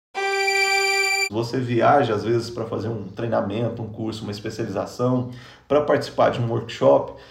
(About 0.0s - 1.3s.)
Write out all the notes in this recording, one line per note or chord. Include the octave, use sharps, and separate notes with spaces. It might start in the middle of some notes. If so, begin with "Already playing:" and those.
G4 D7